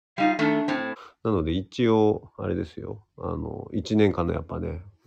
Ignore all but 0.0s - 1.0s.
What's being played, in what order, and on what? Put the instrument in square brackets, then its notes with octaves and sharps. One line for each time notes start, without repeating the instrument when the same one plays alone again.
[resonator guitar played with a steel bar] G3 D#4 F4 [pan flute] F5
[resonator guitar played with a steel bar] D#3 A3 [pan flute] D4
[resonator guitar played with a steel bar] A2 C4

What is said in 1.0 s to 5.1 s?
なので一応、あれですよ、あの、1年間のやっぱね、